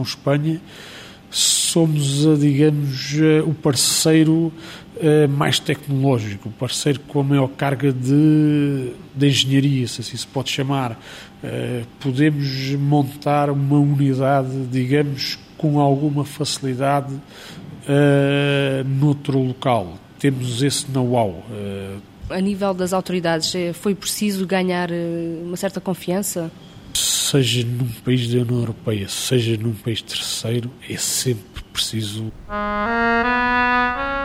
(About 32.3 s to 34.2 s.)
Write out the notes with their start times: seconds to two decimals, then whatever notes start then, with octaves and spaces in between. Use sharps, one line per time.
32.50 G#3
32.86 A#3
33.23 B3
33.97 C#4